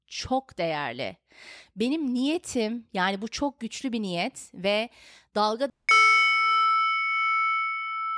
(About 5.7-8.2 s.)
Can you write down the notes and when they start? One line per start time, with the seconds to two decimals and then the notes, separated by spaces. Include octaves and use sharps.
5.89 E6 C#7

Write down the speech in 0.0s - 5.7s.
çok değerli. Benim niyetim yani bu çok güçlü bir niyet ve dalga